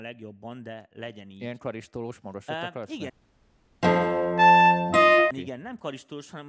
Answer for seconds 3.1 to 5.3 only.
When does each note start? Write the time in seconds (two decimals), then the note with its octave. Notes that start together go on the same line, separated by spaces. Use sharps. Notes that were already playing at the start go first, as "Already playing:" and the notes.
3.83 F2 F3
4.39 A5
4.94 F4 D#5